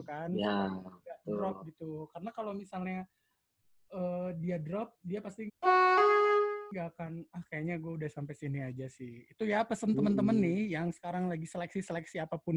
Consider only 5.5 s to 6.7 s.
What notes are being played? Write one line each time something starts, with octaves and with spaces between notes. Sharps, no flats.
F#4
G#4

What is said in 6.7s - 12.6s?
nggak akan ah kayaknya gue udah sampai sini aja sih. Itu ya pesan teman-teman Hmm. nih yang sekarang lagi seleksi-seleksi apa pun